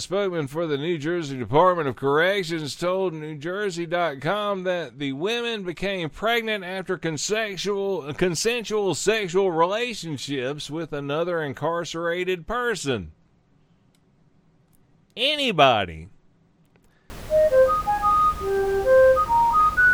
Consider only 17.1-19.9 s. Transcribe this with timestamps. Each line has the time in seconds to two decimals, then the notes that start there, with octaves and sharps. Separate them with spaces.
17.31 D#5
17.51 C5
17.68 D#6
17.86 G#5
18.02 D#6
18.41 G4
18.66 G4
18.84 C5
19.16 D#6
19.28 A#5
19.52 D#6
19.77 F#6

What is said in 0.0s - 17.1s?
spokesman for the New Jersey Department of Corrections, told NewJersey.com that the women became pregnant after consensual, consensual sexual relationships with another incarcerated person. Anybody.